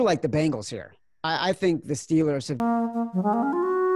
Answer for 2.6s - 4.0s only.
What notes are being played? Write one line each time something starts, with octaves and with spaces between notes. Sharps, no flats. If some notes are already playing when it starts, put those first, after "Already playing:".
Already playing: A#3
A#3
F#3
G#3
A#3
C#4
F4
F#4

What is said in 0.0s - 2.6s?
like the Bengals here. I, I think the Steelers have